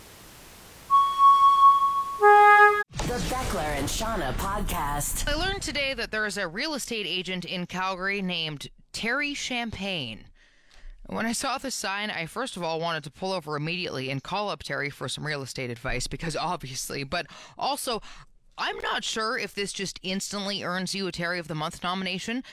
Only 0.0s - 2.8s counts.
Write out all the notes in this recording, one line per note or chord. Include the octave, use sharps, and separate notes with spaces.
C#6
G#4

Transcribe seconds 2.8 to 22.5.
The Beckler and Shauna podcast. I learned today that there is a real estate agent in Calgary named Terry Champagne. When I saw the sign, I first of all wanted to pull over immediately and call up Terry for some real estate advice because obviously, but also, I'm not sure if this just instantly earns you a Terry of the Month nomination